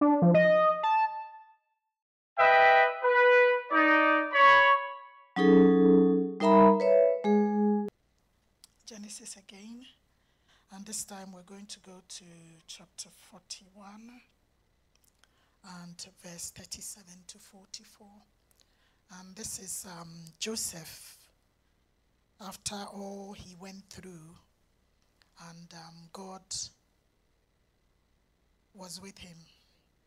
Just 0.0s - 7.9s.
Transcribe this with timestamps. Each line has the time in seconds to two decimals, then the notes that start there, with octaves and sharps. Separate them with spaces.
0.01 D4
0.22 F3
0.34 D#5
0.83 A5
2.39 B4 D#5 E5 G5
3.03 B4
3.72 D#4 D5
4.32 C#5 B5
5.36 F#3 C#4 D#4 G#4 A4
6.40 G3 D#4 A#4 E5 A#5 B5
6.80 B4 C#5 E5
7.24 G#3 G#4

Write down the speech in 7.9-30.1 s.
Genesis again? And this time we're going to go to chapter 41 and verse 37 to 44. And this is um, Joseph after all he went through, and um, God was with him,